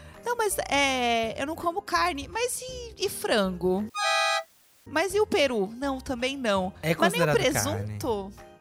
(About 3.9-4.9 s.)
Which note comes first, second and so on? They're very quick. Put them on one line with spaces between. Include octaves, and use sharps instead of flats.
D#6 G#5 G5 E5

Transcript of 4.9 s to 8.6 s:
Mas e o peru? Não, também não. É mas nem o presunto?